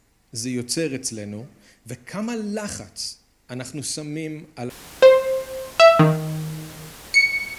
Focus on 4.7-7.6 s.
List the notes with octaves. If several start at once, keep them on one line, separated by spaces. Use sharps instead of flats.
C5
E5
D#3
C#7